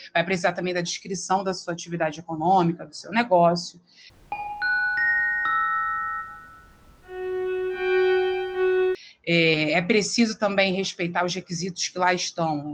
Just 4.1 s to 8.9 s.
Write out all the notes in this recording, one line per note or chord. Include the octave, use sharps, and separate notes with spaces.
G#5
F#6
A#6
E6
F#4
F#4 G5
F#4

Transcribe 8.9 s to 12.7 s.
É, é preciso também respeitar os requisitos que lá estão.